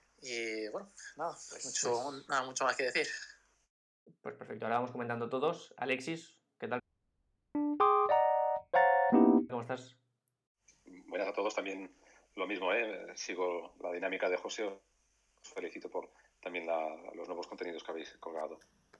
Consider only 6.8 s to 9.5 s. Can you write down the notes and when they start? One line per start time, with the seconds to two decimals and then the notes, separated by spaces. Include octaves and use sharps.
7.55 D4
7.80 G#4 G5 C6 D6 D#6
8.09 D5 D#5 F#5 A#5
8.74 C5 C#5 F5 F#5 A#5 A6
9.12 A#3 B3 C#4 D#4 E4 G4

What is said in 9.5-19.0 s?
¿Cómo estás? Buenas a todos, también lo mismo, ¿eh? sigo la dinámica de José, os felicito por también la, los nuevos contenidos que habéis colgado